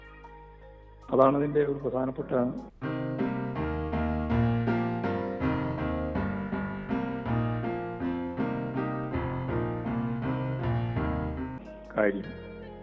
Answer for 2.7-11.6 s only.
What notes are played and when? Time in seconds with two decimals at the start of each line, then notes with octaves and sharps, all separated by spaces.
2.82 C3 D#3 C4
3.18 C3 G3 A#3
3.55 D#2 D#3 A#3
3.92 D#2 D#3 A#3
4.30 A#1 A#2 A#3
4.67 A#2 F3 A#3 G4 A#4
5.03 G2 G3 C4 F4 A#4
5.40 F1 F2 C3 D#3
5.78 D#2 D#3 C4
6.15 G1 G2 G3 A#3
6.52 G1 G2 G3
6.88 C2 C3 G3 A#3
7.26 A#1 A#2 A#3 D#4
7.63 A#2 F3 A#3
8.00 F2 F3 C4
8.37 C3 D#3 G3 A#3
8.74 C3 G3 A#3 D#4 G4
9.11 F1 F2 C3 F3 C4
9.48 A#1 A#2 F3 D#4 A#4
9.84 C2 A#2 A#3 F4
10.22 C2 C3 D#3 C4
10.59 A#1 A#2 F3
10.96 F1 D#2 D#3 G3
11.37 C3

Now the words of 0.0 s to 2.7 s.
അതാണ് അതിന്റെ ഒരു പ്രധാനപ്പെട്ട